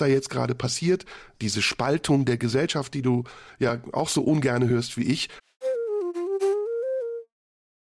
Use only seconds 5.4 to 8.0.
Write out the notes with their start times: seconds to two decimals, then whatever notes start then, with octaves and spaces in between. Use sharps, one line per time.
5.63 C5
5.75 A#4
5.88 G#4
6.01 F4
6.14 F4
6.27 G4
6.40 G4
6.53 G#4
6.66 A#4
6.83 C5
7.01 A#4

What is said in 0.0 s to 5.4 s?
da jetzt gerade passiert, diese Spaltung der Gesellschaft, die du ja auch so ungerne hörst wie ich,